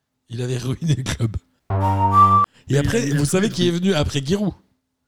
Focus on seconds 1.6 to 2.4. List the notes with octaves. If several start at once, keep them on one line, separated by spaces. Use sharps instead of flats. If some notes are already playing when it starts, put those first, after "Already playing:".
G2
A#5
D6